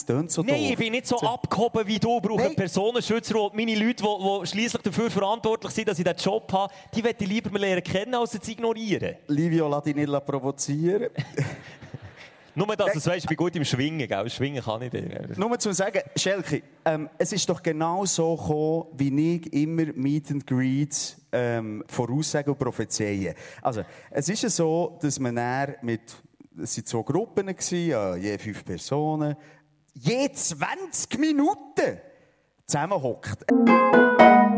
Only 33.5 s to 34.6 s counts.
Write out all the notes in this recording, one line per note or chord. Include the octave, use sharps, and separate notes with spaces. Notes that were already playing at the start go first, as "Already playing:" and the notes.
Already playing: A#3 C4
G#4 C5
A3 B3 B4
G#3 A#3 D#5 F#5 B5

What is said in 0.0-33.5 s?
Tönt so Nein, doof. ich bin nicht so abgehoben wie du. Ich brauche einen Personenschützer und meine Leute, die, die schliesslich dafür verantwortlich sind, dass ich diesen Job habe, die möchte ich lieber mal lernen kennen, als sie zu ignorieren. Livio, lass dich nicht provozieren. Nur, dass du es weißt, ich bin gut im Schwingen, gell? Schwingen kann ich nicht. Nur zu sagen, Schelke, ähm, es ist doch genau so gekommen, wie ich immer Meet and Greets ähm, voraussagen und prophezeien. Also, es ist ja so, dass man dann mit, es sind so Gruppen gewesen, je fünf Personen, je 20 Minuten zusammenhockt.